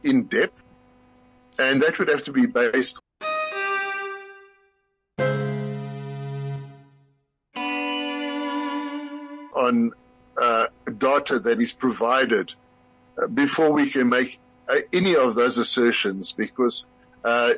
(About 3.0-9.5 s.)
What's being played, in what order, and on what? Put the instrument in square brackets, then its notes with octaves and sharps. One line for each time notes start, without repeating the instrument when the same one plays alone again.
[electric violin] D#5
G4
[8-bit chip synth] C#3 [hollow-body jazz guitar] G#3 C5 E5
[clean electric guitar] B3 [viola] D4 [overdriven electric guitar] B5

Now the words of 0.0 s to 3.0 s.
in depth and that would have to be based